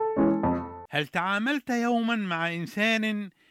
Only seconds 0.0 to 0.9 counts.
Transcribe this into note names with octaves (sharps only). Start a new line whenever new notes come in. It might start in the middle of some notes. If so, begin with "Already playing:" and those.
Already playing: A4
E3 G#3 C#4
F2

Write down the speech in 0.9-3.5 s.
هل تعاملت يوما مع إنسان